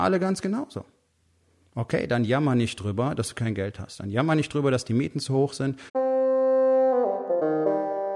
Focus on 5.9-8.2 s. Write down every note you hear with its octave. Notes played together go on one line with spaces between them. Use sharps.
C4
B3
G3
F3
D#3
G3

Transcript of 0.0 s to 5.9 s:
alle ganz genauso. Okay, dann jammer nicht drüber, dass du kein Geld hast. Dann jammer nicht drüber, dass die Mieten zu hoch sind.